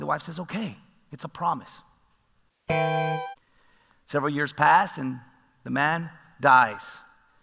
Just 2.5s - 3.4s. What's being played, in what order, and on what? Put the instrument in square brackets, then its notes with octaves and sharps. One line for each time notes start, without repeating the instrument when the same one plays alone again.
[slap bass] D#3 [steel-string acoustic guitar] B4 [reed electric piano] E5 [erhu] G5